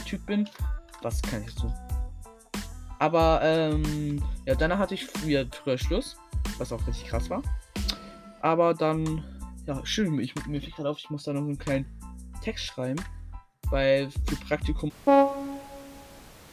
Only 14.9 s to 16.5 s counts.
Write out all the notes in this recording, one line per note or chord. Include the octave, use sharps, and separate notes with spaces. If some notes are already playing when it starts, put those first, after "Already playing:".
C#4